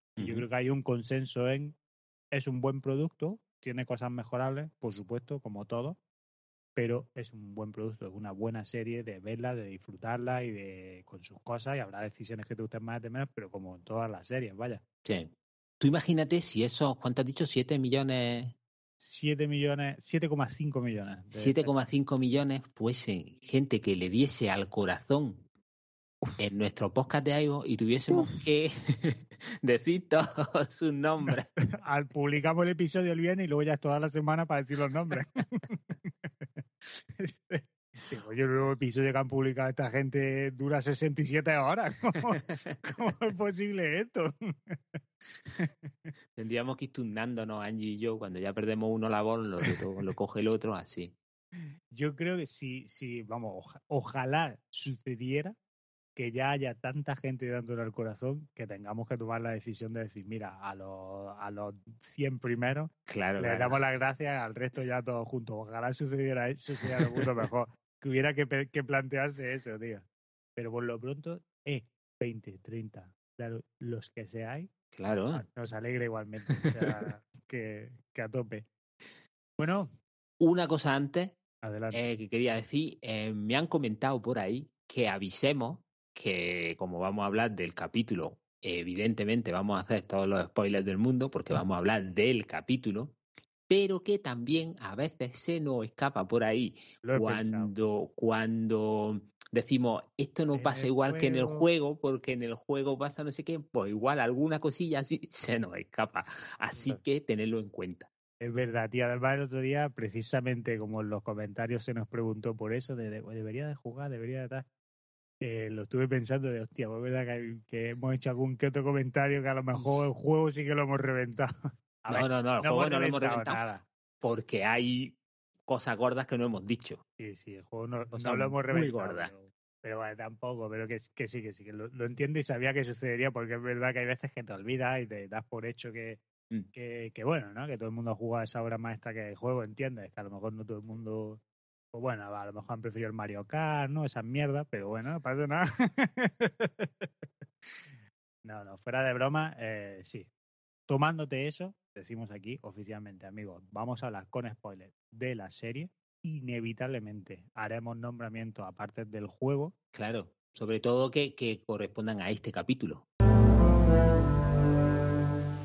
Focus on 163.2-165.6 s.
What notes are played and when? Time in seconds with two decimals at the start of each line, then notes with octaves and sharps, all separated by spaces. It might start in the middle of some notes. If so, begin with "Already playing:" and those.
Already playing: B1 A2 G3
163.54 F3
163.85 E3
164.18 G1 G2 D3